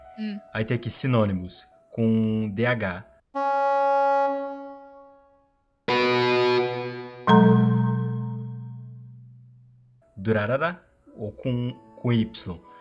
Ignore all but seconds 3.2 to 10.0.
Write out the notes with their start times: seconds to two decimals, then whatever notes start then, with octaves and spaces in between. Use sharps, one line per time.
3.35 C#4
5.89 F#4 B4
7.27 B2 F#3 G#3 A4 A#5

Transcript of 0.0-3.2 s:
Hum. Aí tem aqui sinônimos, com DH,